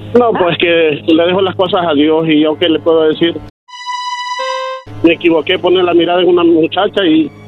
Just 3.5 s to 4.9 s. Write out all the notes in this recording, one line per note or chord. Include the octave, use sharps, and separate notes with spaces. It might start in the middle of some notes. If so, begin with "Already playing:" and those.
B5
C5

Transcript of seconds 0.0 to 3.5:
No, pues que le dejo las cosas a Dios y yo qué le puedo decir.